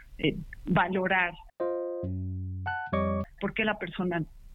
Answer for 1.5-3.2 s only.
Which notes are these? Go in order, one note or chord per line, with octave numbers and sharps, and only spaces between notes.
F4 C5 D#5
F#2
F#5 A5 F#6
F2 G3 C#5 D#5 C#6 D6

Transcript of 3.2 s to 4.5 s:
por qué la persona